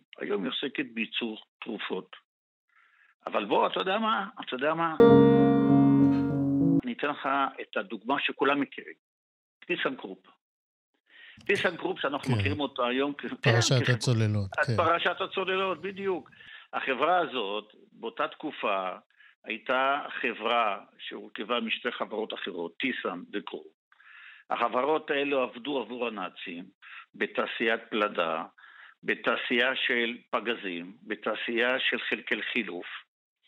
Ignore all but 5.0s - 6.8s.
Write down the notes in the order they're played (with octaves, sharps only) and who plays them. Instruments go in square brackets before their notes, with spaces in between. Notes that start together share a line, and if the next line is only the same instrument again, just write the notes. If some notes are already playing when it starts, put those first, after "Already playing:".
Already playing: [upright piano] C#3 G#3 [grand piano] A#3
[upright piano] C#2
C#4
C#3
F#2
C#3
E3